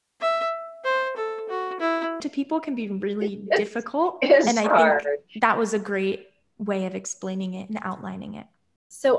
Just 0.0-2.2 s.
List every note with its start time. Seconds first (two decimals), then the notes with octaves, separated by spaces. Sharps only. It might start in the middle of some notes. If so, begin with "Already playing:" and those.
0.21 E5
0.84 C5
1.16 A4
1.49 F#4
1.80 E4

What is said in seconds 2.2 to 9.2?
to people can be really it's, difficult it's and i hard. think that was a great way of explaining it and outlining it so